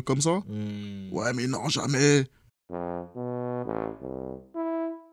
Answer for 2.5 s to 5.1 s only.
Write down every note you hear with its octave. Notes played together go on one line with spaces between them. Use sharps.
F2
B2
A1
C2
E4